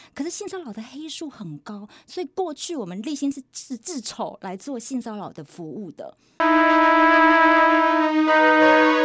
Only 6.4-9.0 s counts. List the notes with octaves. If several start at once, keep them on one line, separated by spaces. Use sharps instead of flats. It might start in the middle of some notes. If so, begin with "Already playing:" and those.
Already playing: D#4 E4
D#4
D#4 B4
C#5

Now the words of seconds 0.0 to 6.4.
可是性骚扰的黑数很高，所以过去我们立新是是自筹来做性骚扰的服务的。